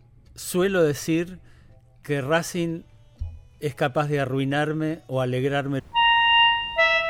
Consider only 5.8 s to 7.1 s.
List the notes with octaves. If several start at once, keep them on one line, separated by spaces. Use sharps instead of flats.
A#5
E5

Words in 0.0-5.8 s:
suelo decir que Racing es capaz de arruinarme o alegrarme